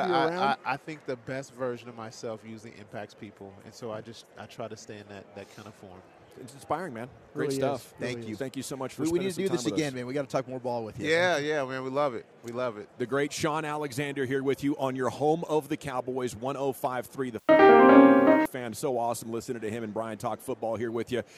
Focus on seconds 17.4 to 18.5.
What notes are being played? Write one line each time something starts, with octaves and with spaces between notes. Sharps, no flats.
D#4
G4
A#3
C4
C#4
D#4